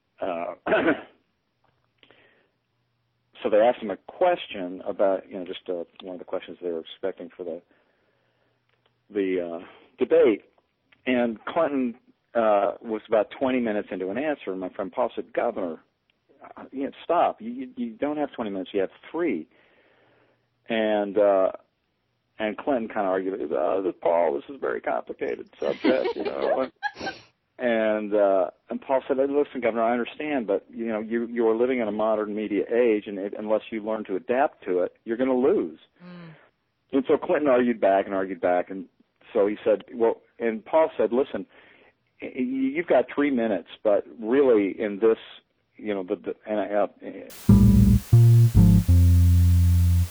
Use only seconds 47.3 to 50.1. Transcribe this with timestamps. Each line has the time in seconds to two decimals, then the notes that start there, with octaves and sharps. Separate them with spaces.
47.49 D1 A#1 A2 G3
48.13 A#2
48.55 G#1 G#2 F3
48.88 F2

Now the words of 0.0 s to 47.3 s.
uh, so they asked him a question about, you know, just uh, one of the questions they were expecting for the the uh, debate, and Clinton uh, was about 20 minutes into an answer, and my friend Paul said, "Governor, uh, you know, stop. You, you you don't have 20 minutes. You have three. And uh, and Clinton kind of argued, oh, this, Paul, this is a very complicated subject, you know. and uh, and Paul said, listen, Governor, I understand, but you know, you you are living in a modern media age, and it, unless you learn to adapt to it, you're going to lose. And so Clinton argued back and argued back, and so he said, well, and Paul said, listen, you've got three minutes, but really in this, you know, the the, and I, uh,